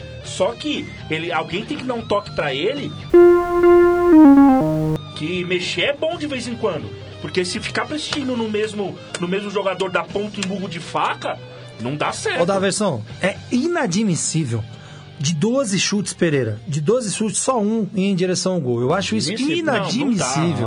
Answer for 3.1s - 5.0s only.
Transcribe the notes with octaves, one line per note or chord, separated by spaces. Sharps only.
F4
F4
D#4
C#4
C#4
C4
D#3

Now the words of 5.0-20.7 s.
que mexer é bom de vez em quando. Porque se ficar prestigindo no mesmo, no mesmo jogador da ponta em burro de faca, não dá certo. Ô, Daverson, é inadmissível. De 12 chutes, Pereira, de 12 chutes, só um em direção ao gol. Eu acho isso inadmissível.